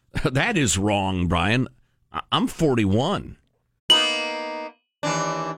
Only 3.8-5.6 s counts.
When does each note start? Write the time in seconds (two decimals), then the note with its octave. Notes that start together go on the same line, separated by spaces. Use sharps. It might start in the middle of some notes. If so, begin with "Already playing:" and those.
3.90 A#3 B3 D#4 F#7
5.03 D#2 E3 D4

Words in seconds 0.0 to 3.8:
that is wrong, Brian. I- I'm 41,